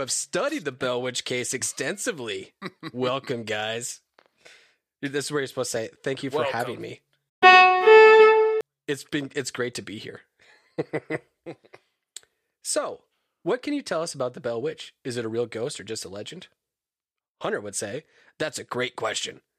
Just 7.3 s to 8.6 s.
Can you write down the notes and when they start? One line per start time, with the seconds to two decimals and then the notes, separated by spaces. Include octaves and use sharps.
7.43 F#4
7.85 A4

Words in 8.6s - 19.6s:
It's been it's great to be here. so, what can you tell us about the Bell Witch? Is it a real ghost or just a legend? Hunter would say, That's a great question.